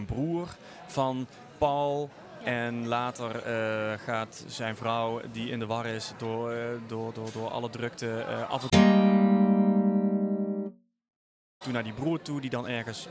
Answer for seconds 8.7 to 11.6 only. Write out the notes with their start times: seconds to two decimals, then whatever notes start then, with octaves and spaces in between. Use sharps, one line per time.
8.73 G3 G#3 A#3 D#4